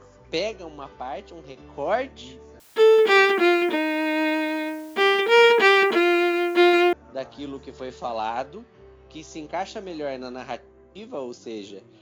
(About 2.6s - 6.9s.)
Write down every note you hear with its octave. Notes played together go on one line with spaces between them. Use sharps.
A4
G4
F4
D#4
G4
A#4
G4
F4
F4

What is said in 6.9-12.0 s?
daquilo que foi falado, que se encaixa melhor na narrativa, ou seja,